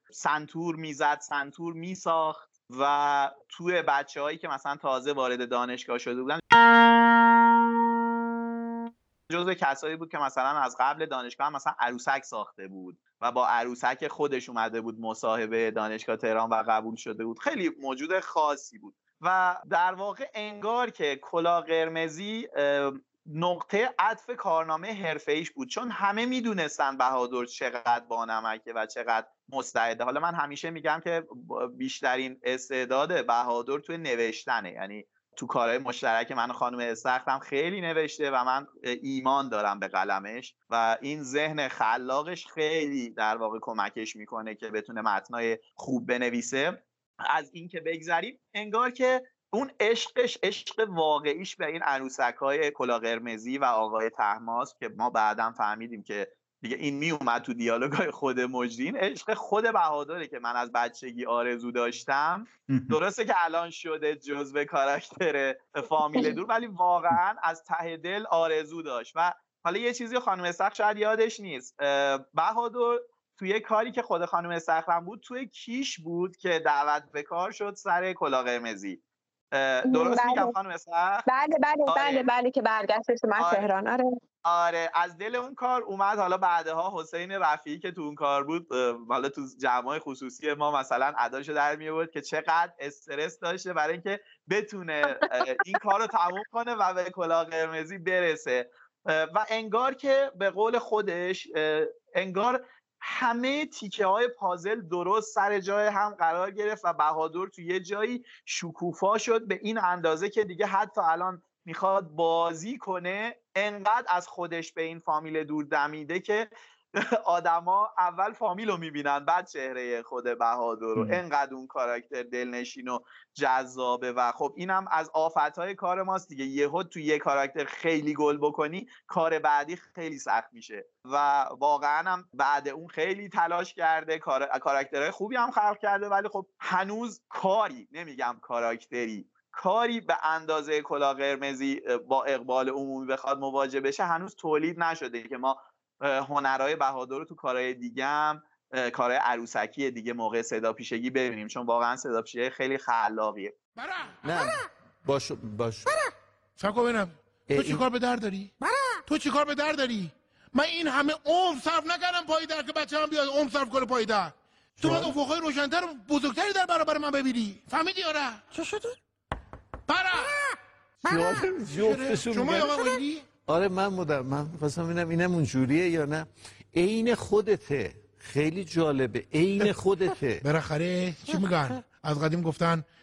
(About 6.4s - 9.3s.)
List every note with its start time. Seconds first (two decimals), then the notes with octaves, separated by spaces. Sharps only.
6.52 A#3 A#4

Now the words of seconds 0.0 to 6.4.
سنتور می‌زد سنتور میساخت و توی بچه هایی که مثلا تازه وارد دانشگاه شده بودن